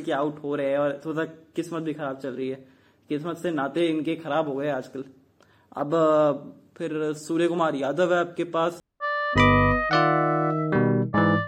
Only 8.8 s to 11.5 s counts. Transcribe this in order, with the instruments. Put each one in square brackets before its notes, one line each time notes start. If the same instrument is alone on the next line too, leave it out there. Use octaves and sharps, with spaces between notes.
[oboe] D5
[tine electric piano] G1 B5 D6 [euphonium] B3 [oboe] D#5
[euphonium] D#3 [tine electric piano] F4 D5 F#5 [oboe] E5
[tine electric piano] B2 G3
[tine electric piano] G#2 E3 [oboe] D5